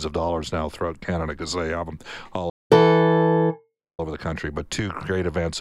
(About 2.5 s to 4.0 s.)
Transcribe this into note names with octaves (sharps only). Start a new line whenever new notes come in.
E3 A4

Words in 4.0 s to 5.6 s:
over the country. But two great events